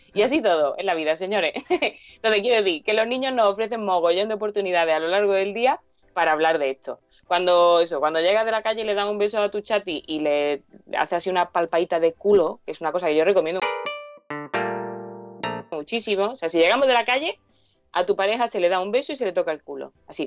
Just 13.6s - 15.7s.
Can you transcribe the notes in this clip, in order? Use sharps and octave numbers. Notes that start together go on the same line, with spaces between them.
G#4 A#4 B4 D5
D5
D3
A#2 G3 A3 A#3
A#1 A3 A#5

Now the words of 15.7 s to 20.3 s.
muchísimo. O sea, si llegamos de la calle, a tu pareja se le da un beso y se le toca el culo. Así,